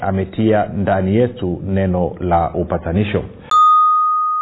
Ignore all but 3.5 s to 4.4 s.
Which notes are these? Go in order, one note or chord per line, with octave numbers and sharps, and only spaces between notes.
D#6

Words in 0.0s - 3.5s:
ametia ndani yetu neno la upatanisho.